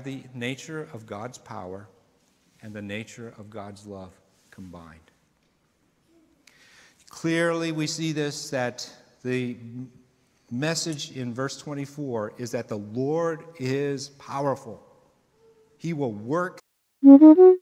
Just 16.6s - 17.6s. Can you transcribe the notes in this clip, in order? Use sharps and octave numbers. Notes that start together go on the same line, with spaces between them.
C#4
D#4
F#4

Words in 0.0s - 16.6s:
the nature of God's power and the nature of God's love combined. Clearly, we see this that the message in verse 24 is that the Lord is powerful. He will work